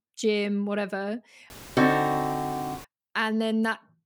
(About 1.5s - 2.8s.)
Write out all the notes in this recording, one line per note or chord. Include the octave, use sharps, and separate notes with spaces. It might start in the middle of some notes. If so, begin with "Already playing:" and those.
D3 C4 D#4 F#4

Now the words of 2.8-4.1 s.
and then that